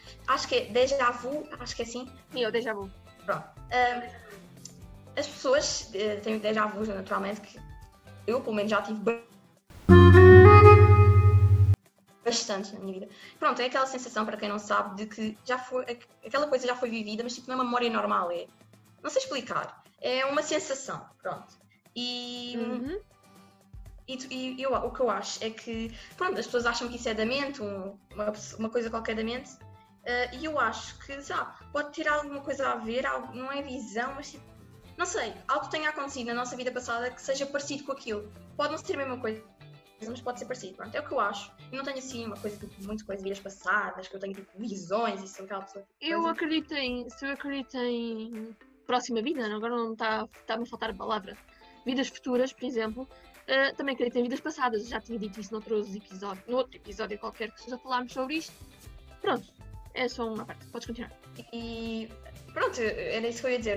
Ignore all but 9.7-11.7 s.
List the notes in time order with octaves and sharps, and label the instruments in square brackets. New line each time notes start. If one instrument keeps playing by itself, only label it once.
[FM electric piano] F#2 [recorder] F4
[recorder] F4
F#4
[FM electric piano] G#2
[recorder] G#4
G#4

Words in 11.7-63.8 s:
bastante na minha vida. Pronto, é aquela sensação, para quem não sabe, de que já foi, aqu- aquela coisa já foi vivida, mas tipo, não é uma memória normal. É, não sei explicar. É uma sensação, pronto. E, Uhum. e E, eu, o que eu acho é que, pronto, as pessoas acham que isso é da mente, um- uma, uma coisa qualquer da mente, eh, e eu acho que, sei lá, pode ter alguma coisa a ver, algo, não é visão, mas tipo, não sei, algo tenha acontecido na nossa vida passada que seja parecido com aquilo. Pode não ser a mesma coisa, mas pode ser parecido, pronto, é o que eu acho. Eu não tenho assim uma coisa, tipo, muita coisa de vidas passadas, que eu tenho tipo visões e sou aquela pessoa. Eu acredito em. Se eu acredito em próxima vida, agora não está está-me a faltar a palavra. Vidas futuras, por exemplo. eh, também acredito em vidas passadas, já tinha dito isso noutros episódios, no outro episódio qualquer que já falámos sobre isto. Pronto, é só uma parte, podes continuar. E pronto, era isso que eu ia dizer.